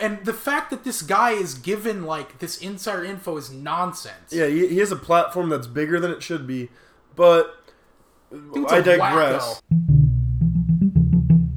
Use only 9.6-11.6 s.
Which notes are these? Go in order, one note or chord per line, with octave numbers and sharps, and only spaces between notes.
E3
C2 B2 D3
E3
F3
E3
G3
D2 C3 E3
F3
E3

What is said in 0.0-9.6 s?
And the fact that this guy is given like this insider info is nonsense. Yeah, he, he has a platform that's bigger than it should be, but I digress.